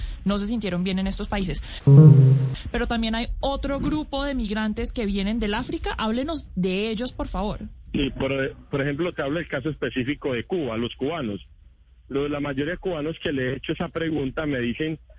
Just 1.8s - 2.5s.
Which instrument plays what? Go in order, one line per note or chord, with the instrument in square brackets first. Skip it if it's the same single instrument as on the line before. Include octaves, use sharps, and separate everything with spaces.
[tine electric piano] C#3
D#3
C3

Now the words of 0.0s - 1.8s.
no se sintieron bien en estos países.